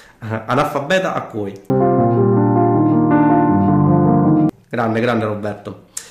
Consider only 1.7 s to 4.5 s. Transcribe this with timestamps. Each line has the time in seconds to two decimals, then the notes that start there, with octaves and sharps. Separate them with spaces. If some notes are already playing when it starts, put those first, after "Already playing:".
Already playing: C3 G3 C4
1.80 F4
1.98 A#2
2.17 G3
2.36 D4
2.56 F4
2.74 D#3
2.92 A#3
3.11 D4
3.29 F4
3.49 G2
3.68 D3
3.86 F3
4.06 A#3
4.24 D#3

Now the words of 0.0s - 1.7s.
Uh, analfabeta a cui?